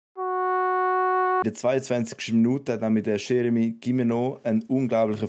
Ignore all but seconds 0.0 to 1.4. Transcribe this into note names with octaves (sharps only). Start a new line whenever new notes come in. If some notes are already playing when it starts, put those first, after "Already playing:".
F#4